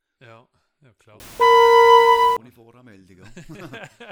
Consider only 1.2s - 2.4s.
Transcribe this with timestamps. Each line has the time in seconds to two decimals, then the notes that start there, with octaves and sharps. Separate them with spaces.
1.41 A#4 B5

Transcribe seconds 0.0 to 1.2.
Ja, ja klar.